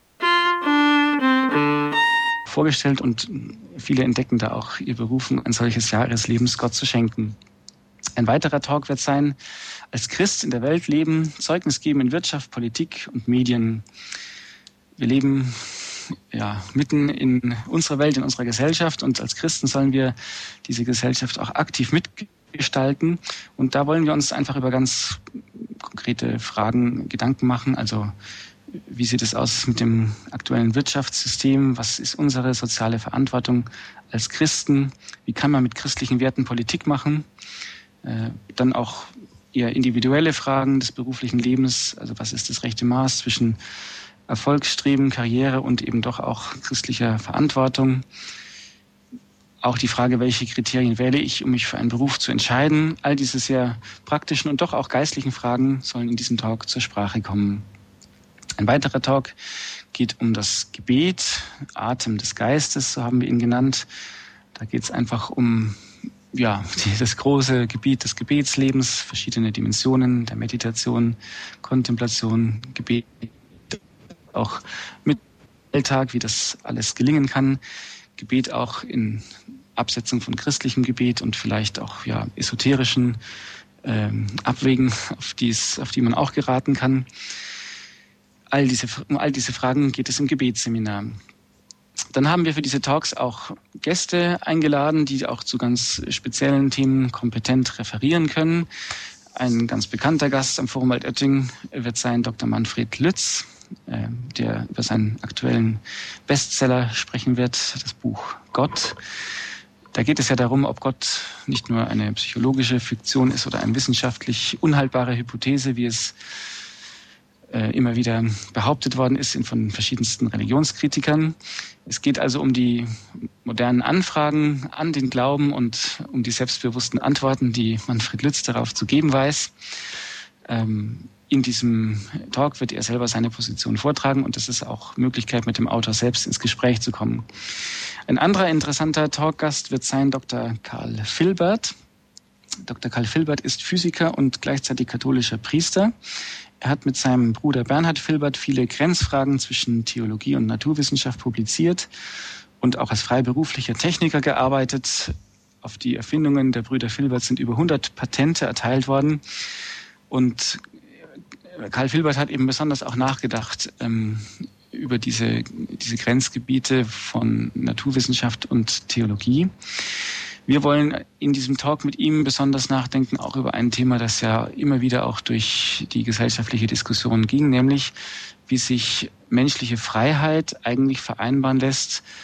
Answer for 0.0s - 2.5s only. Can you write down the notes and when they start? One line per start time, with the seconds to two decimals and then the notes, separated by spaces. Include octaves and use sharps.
0.21 F4
0.63 D4
1.21 C4
1.51 D3
1.94 A#5